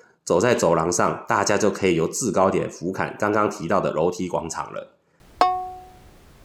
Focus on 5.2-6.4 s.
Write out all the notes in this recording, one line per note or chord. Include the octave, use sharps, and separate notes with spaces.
F#4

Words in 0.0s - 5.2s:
走在走廊上，大家就可以由制高点俯瞰刚刚提到的楼梯广场了。